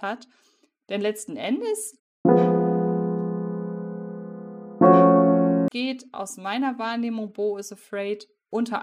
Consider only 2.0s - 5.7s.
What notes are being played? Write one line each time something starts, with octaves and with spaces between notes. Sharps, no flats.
F3 G#3 B3
F3 A3 C#4 F#4